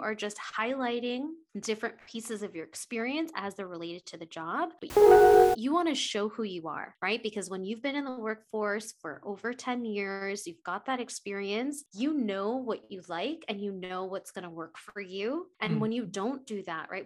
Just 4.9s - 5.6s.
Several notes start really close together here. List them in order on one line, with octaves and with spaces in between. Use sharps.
G#4 A#4 F#4 F#5